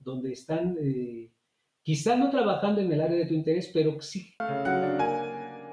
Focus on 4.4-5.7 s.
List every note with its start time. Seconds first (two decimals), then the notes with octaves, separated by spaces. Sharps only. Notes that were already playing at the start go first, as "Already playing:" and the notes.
Already playing: A3 F5
4.49 C#3
4.65 F#3 F#5
4.83 D4
4.99 A#3 G#5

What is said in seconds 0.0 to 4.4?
donde están, eh, quizá no trabajando en el área de tu interés, pero sí,